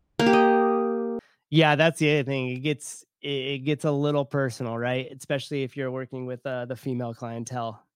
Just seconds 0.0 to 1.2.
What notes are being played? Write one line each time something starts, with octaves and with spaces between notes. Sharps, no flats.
A#3
G4
D#5